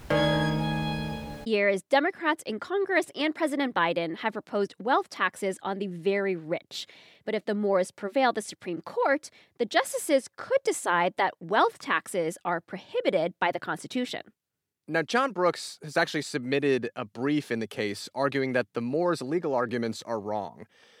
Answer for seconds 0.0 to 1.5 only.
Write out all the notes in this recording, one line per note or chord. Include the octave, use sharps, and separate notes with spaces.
D2 D#3 D5 G#5 G#6
G#5